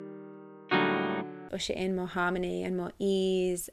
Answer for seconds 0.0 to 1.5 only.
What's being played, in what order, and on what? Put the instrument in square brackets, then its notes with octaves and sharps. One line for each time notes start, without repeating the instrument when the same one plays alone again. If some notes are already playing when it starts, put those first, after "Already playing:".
Already playing: [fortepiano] D#3 G3
[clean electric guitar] A2 G3 A#3 D#4 F#4 [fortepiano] D3 F#3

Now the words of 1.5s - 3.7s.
usher in more harmony and more ease